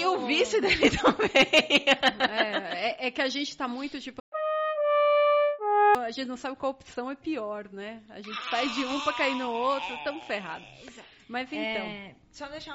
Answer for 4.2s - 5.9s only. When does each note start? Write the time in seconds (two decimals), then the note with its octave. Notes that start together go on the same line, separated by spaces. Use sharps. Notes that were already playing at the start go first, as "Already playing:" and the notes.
4.33 D#5
4.76 D5
5.60 G#4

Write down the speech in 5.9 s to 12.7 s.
a gente não sabe qual opção é pior, né? A gente sai de um pra cair no outro, estamos ferrados. Mas então, É, só deixar